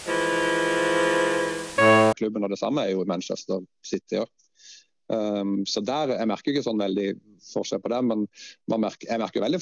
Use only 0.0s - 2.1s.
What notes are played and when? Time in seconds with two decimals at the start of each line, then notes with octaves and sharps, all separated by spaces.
0.07 E3 F3 G#3
1.78 A2 C#5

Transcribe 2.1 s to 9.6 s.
av klubben. Og det samme er jo Manchester City òg. Um, så der, Jeg merker ikke sånn veldig forskjell på det, men merker, jeg merker veldig